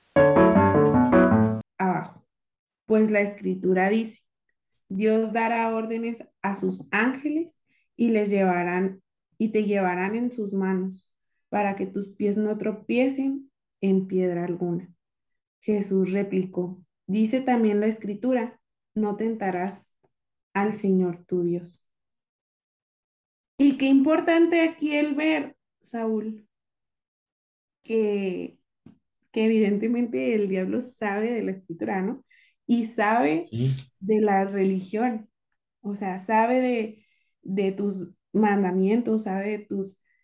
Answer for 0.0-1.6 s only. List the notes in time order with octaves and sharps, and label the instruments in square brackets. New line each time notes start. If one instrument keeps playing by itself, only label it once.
[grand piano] D3 C#5
F#3 A3 E4
G2
D3 A3
B2
F#3 B3 E4
A2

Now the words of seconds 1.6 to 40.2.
abajo, pues la escritura dice, Dios dará órdenes a sus ángeles y les llevarán y te llevarán en sus manos para que tus pies no tropiecen en piedra alguna. Jesús replicó, dice también la escritura, no tentarás al Señor tu Dios. Y qué importante aquí el ver, Saúl, que, que evidentemente el diablo sabe de la escritura, ¿no? Y sabe Sí, de la religión, o sea, sabe de, de tus mandamientos, sabe de tus